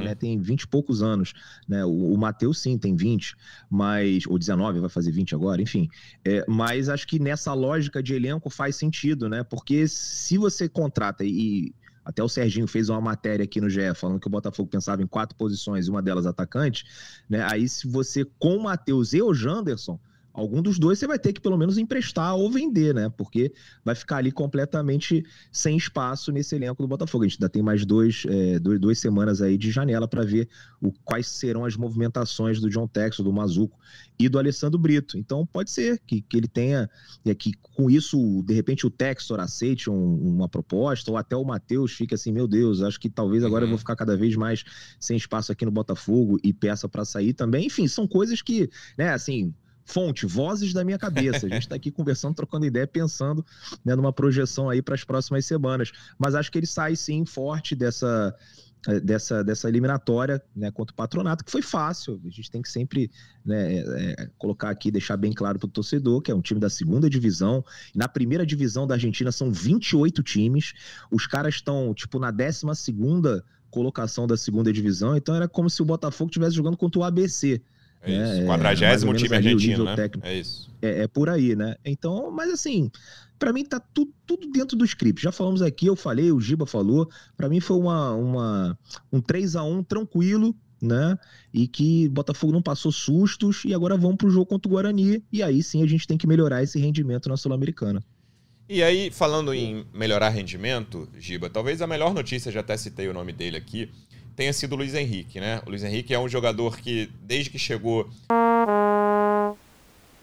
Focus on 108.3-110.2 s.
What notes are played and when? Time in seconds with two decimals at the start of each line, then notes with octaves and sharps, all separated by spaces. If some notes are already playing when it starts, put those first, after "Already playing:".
Already playing: A#3
108.66 G#3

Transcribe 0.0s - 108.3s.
né? Tem 20 e poucos anos, né? O, o Matheus sim tem 20, mas ou 19, vai fazer 20 agora, enfim. É, mas acho que nessa lógica de elenco faz sentido, né? Porque se você contrata e até o Serginho fez uma matéria aqui no GE falando que o Botafogo pensava em quatro posições, uma delas atacante, né? Aí se você com o Matheus e o Janderson, algum dos dois você vai ter que pelo menos emprestar ou vender, né? Porque vai ficar ali completamente sem espaço nesse elenco do Botafogo. A gente ainda tem mais dois, é, dois duas semanas aí de janela para ver o, quais serão as movimentações do John Texo, do Mazuco e do Alessandro Brito. Então pode ser que, que ele tenha, é, que com isso, de repente, o Textor aceite um, uma proposta, ou até o Matheus fique assim, meu Deus, acho que talvez agora uhum. eu vou ficar cada vez mais sem espaço aqui no Botafogo e peça para sair também. Enfim, são coisas que, né, assim fonte, vozes da minha cabeça. A gente está aqui conversando, trocando ideia, pensando né, numa projeção aí para as próximas semanas. Mas acho que ele sai sim forte dessa eh, dessa, dessa eliminatória né, contra o patronato, que foi fácil. A gente tem que sempre né, é, colocar aqui, deixar bem claro para o torcedor, que é um time da segunda divisão. Na primeira divisão da Argentina são 28 times. Os caras estão, tipo, na 12 segunda colocação da segunda divisão. Então era como se o Botafogo estivesse jogando contra o ABC. É isso. 40 é, time argentino, né? Técnico. É isso. É, é, por aí, né? Então, mas assim, para mim tá tudo, tudo dentro do script. Já falamos aqui, eu falei, o Giba falou. Para mim foi uma, uma, um 3 a 1 tranquilo, né? E que Botafogo não passou sustos e agora vamos pro jogo contra o Guarani. E aí sim a gente tem que melhorar esse rendimento na Sul-Americana. E aí, falando em melhorar rendimento, Giba, talvez a melhor notícia, já até citei o nome dele aqui, tenha sido o Luiz Henrique, né? O Luiz Henrique é um jogador que, desde que chegou,